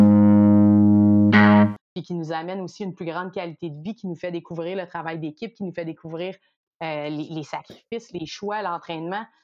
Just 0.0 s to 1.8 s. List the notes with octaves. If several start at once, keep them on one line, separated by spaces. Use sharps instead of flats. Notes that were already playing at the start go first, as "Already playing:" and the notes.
Already playing: G#2
G#2